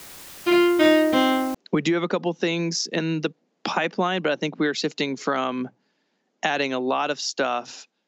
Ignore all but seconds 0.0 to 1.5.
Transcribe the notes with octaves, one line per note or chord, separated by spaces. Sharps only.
F4
D#4
C4